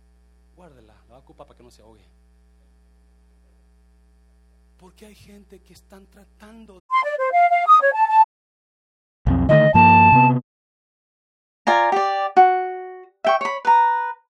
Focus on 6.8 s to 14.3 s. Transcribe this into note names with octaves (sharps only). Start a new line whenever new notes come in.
C6
D5
C5
F5
F5
D#6
C#5
A5
A5
B1 F2 C4
D3 D#3 A3 D#5
G2 F3 A#3 A5
C3 B3
F4 D5 G#5 A#5
G4 D5
F#4
E5 G5 C#6
C#5 B5
B4 A#5